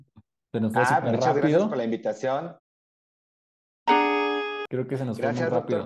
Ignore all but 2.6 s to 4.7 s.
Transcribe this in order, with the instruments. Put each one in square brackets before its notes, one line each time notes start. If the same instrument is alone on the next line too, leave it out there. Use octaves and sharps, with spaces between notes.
[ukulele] D4 F#5 A#5 [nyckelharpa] G#4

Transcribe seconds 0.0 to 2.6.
Se nos fue Ah, muchas gracias por la rápido. invitación.